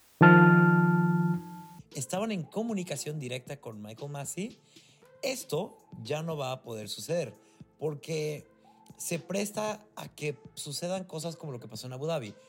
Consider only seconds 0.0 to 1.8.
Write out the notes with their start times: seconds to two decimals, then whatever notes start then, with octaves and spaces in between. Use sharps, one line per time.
0.21 D#3 F3 A5 F6